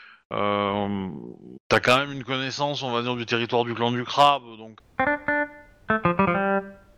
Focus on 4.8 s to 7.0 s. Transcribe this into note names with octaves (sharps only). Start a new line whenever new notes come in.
C4
D4
D4
A3
F3
G3
F3
G3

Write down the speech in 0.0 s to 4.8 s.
euh, t'as quand même une connaissance, on va dire, du territoire du clan du crabe, donc